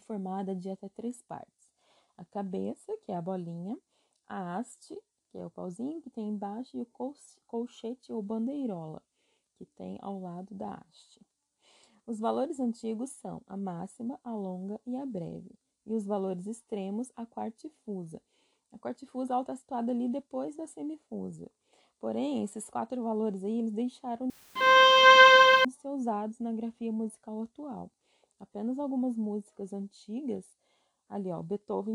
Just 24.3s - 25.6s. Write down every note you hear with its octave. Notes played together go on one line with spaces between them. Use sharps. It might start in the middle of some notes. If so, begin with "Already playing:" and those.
C5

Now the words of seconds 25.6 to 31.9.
de ser usados na grafia musical atual. Apenas algumas músicas antigas, ali ó, Beethoven